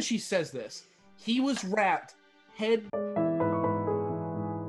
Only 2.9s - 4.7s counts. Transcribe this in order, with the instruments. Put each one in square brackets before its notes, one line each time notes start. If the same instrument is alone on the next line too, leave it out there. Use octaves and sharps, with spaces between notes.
[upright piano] G#3 D5
E3 E4 E5
G#2 B4 B5
C#6
G#2 B4 B5
G#3 G#4 G#5
E3
G#2